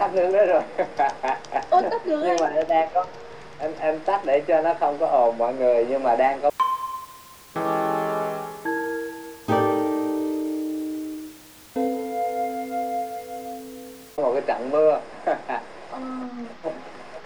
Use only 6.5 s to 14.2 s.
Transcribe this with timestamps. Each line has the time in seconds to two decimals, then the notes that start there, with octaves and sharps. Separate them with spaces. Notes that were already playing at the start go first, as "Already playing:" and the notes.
6.60 C6
7.56 E3 G#3 C#4 G4 A4
8.65 E4 A#4 A5 G#6
9.48 D#4 G4 A4 A#4 D5
11.76 C4 A4 B4 F5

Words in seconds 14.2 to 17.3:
một cái trận mưa. Ờ.